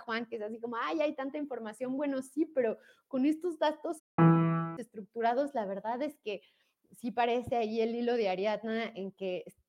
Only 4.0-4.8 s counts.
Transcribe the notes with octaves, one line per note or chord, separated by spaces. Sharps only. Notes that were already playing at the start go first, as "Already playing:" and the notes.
E3